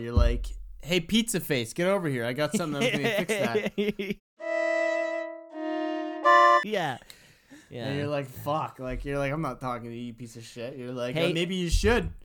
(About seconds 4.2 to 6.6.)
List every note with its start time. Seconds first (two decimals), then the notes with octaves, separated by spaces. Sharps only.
4.42 E4 D#5 E5
5.53 D#4 F4
6.25 F4 D5 B5 A6